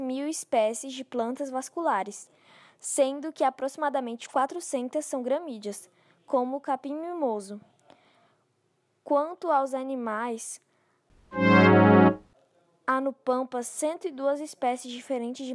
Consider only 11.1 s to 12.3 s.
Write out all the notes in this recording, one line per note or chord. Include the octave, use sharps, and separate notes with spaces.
G#2 F#3 C#4 C5